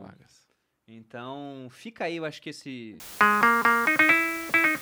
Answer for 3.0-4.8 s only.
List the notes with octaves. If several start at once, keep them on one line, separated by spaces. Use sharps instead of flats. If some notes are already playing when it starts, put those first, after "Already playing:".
G#3
A#3
A#3
D#4
D#4
E4
E4
D#4